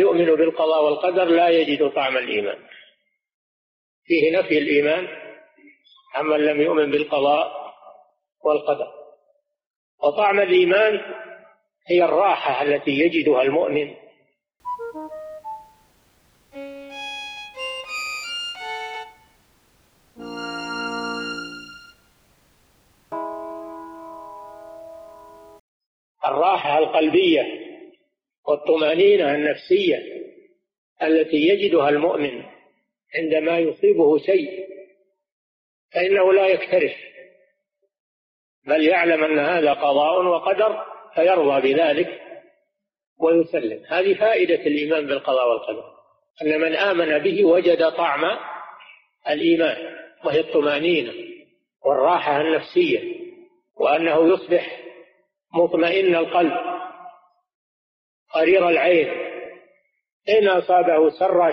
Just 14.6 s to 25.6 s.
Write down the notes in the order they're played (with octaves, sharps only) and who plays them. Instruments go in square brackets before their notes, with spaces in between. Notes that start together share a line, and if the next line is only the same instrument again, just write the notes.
[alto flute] B5
A#4
D#4
D#5
A5
[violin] C#4
G#5
C5 F7
D#6 D7
F6
A4 F#5
[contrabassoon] A#1 [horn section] A#3 [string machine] F6
[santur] G#3 E4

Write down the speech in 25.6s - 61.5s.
الراحة القلبية والطمأنينة النفسية التي يجدها المؤمن عندما يصيبه شيء فإنه لا يكترث. بل يعلم أن هذا قضاء وقدر فيرضى بذلك. ويسلم. هذه فائدة الإيمان بالقضاء والقدر. أن من آمن به وجد طعم الإيمان وهي الطمأنينة والراحة النفسية وأنه يصبح مطمئن القلب قرير العين. إن أصابه سر